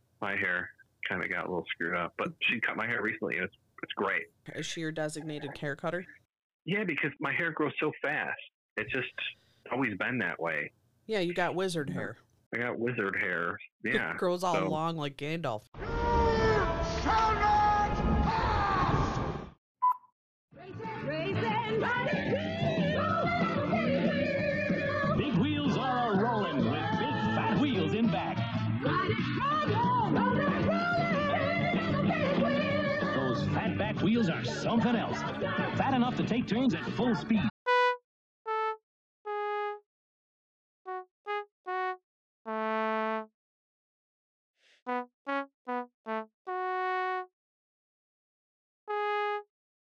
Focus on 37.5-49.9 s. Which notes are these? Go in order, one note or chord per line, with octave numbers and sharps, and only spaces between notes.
B4
A4
G#4
F#4
G#4
F#4
A3
B3
C#4
B3
A3
F#4
G#4